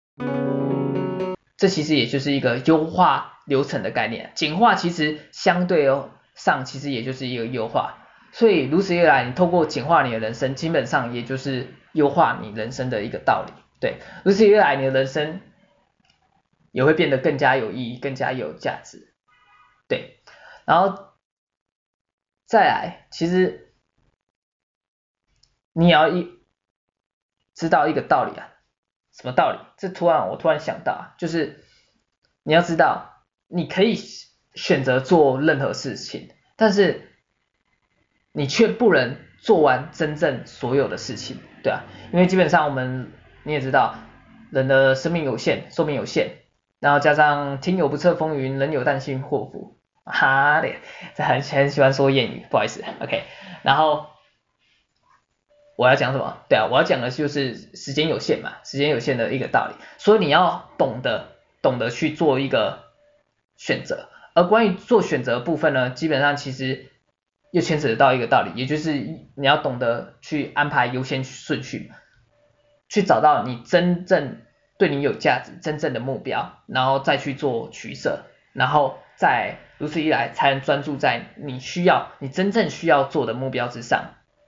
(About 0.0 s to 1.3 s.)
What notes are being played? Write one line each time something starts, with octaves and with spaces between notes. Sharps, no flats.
C#3 B3
C#4
B3
G3
E3
F#3
F#3
F#3